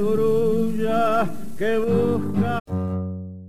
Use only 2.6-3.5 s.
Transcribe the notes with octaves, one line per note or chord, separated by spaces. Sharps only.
F#2